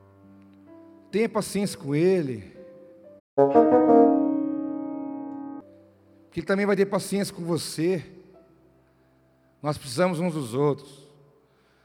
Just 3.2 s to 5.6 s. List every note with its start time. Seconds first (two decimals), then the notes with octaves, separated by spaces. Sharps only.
3.38 C#3
3.55 A#3 D#4
3.71 B3 D#4
3.88 A#3 C#4